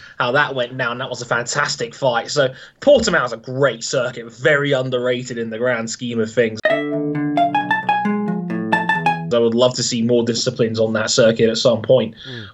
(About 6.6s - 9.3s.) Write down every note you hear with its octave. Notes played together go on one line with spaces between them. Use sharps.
D#5
D3 E5
D#2
D3
B1 F5
G#5
B1
A5
B1
G#5
G#3
F3
A2
F3 A5
A5
E2
G#5